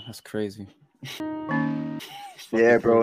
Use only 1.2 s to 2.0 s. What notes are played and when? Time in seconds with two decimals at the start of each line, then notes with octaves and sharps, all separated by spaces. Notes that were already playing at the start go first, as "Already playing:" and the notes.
Already playing: D#4
1.49 D#3 A#3 C#4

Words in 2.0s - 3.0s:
Yeah, bro.